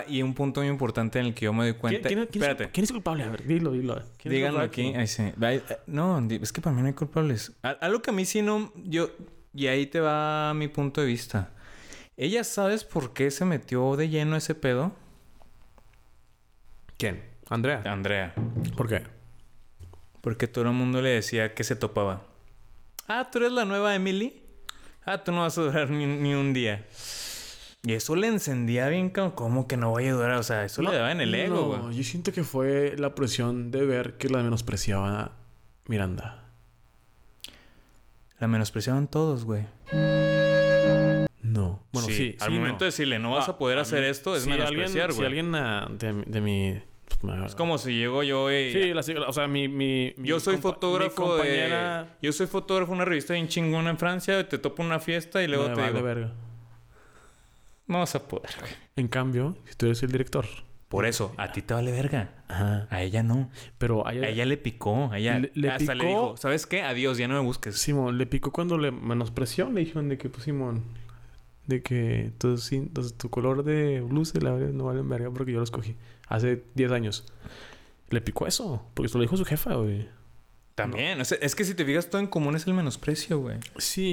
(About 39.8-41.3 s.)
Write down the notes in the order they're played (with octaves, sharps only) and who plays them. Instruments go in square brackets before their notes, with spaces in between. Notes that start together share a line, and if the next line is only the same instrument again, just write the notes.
[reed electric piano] D#3 G#3 D#4 [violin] C#5
[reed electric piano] D#3 G#3 D#4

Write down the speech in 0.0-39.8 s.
Y un punto muy importante en el que yo me doy ¿Quién, cuenta... quién- quién es, Espérate. quién es culpable? A ver, dilo, dilo. ¿Quién es el Díganlo aquí. Ay, sí. Ay, No, es que para mí no hay culpables. Al- Algo que a mí sí no... Yo... Y ahí te va mi punto de vista. ¿Ella sabes por qué se metió de lleno ese pedo? ¿Quién? Andrea. Andrea. ¿Por qué? Porque todo el mundo le decía que se topaba. Ah, ¿tú eres la nueva Emily? Ah, tú no vas a durar ni, ni un día. Y eso le encendía bien como, ¿cómo que no voy a durar? O sea, eso le daba en el ego, güey. No, yo siento que fue la presión de ver que la menospreciaba Miranda. La menospreciaban todos, güey.